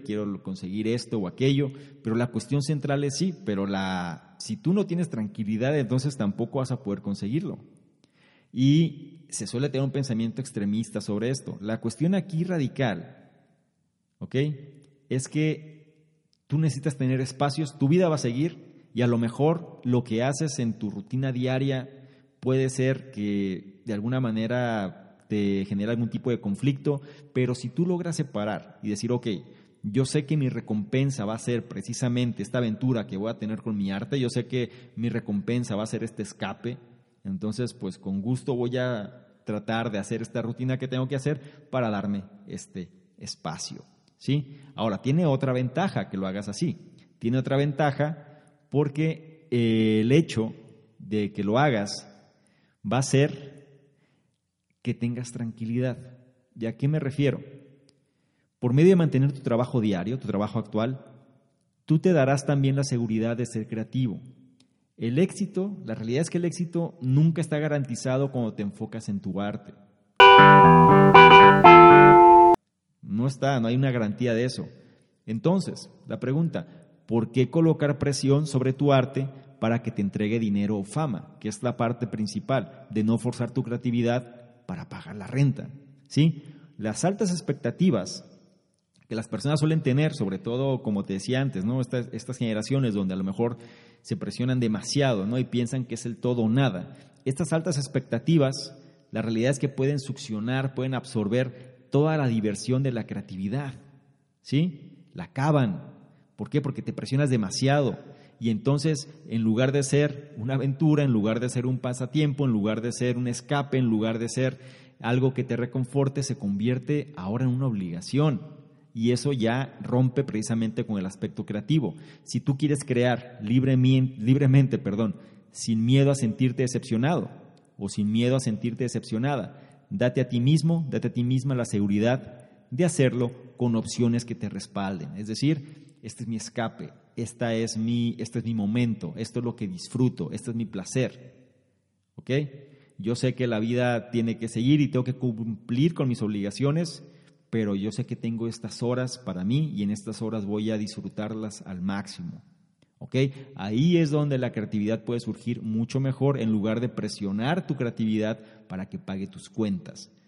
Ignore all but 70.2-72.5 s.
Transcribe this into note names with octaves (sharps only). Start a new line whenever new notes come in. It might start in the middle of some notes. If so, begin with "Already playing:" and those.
Already playing: G4 B4
D3 G3
E2
D3 G3
E2 G4 B4
G4 B4
D3 G3
E2 F4 A4
D3 G3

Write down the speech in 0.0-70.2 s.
quiero conseguir esto o aquello, pero la cuestión central es sí, pero la, si tú no tienes tranquilidad, entonces tampoco vas a poder conseguirlo. Y se suele tener un pensamiento extremista sobre esto. La cuestión aquí radical, ¿ok? Es que tú necesitas tener espacios, tu vida va a seguir y a lo mejor lo que haces en tu rutina diaria puede ser que de alguna manera te genera algún tipo de conflicto, pero si tú logras separar y decir, ok, yo sé que mi recompensa va a ser precisamente esta aventura que voy a tener con mi arte, yo sé que mi recompensa va a ser este escape, entonces pues con gusto voy a tratar de hacer esta rutina que tengo que hacer para darme este espacio. ¿sí? Ahora, tiene otra ventaja que lo hagas así. Tiene otra ventaja porque el hecho de que lo hagas va a ser que tengas tranquilidad. ¿Y a qué me refiero? Por medio de mantener tu trabajo diario, tu trabajo actual, tú te darás también la seguridad de ser creativo. El éxito, la realidad es que el éxito nunca está garantizado cuando te enfocas en tu arte.